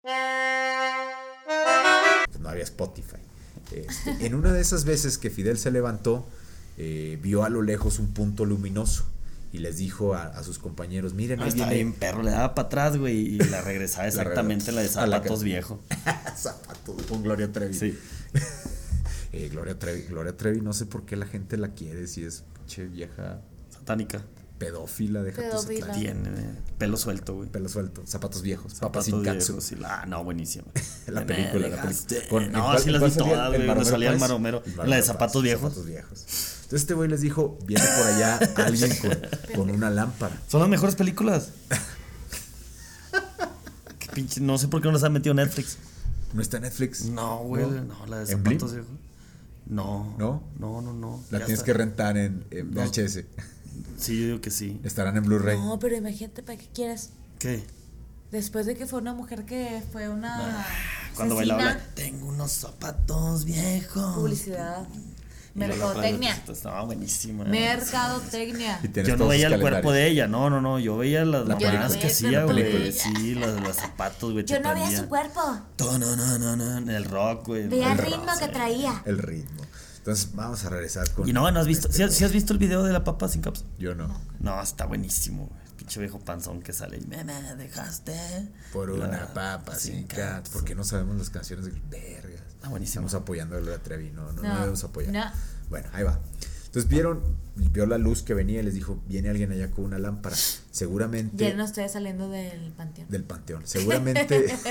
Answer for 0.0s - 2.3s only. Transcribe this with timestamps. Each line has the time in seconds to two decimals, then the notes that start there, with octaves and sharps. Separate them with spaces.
0.07 C4
1.48 D#4
1.65 C4 E4
1.83 D#4 F#4
2.01 E4 G4